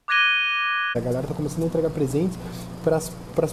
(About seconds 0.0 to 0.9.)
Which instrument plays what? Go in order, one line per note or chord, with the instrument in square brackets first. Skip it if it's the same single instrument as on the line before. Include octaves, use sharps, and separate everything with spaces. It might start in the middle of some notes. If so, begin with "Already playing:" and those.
[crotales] D6 F#6 G#6 A#6 D#7 G7